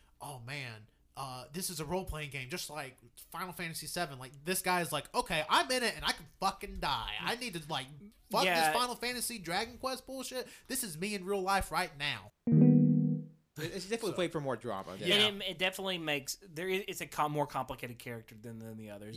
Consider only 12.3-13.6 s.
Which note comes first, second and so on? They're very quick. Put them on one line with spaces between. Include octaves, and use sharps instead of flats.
A#3 D#3 G3 B3